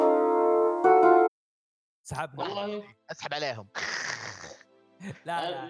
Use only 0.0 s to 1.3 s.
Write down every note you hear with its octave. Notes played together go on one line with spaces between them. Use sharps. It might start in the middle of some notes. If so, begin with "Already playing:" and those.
Already playing: C#4 D#4 F4 A4
F#4 A4
F4